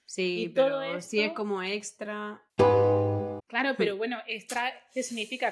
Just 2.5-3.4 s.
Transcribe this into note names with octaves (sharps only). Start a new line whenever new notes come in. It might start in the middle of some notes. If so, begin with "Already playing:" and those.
G#2 G4 B4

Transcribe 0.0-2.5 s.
Sí, pero si es como extra.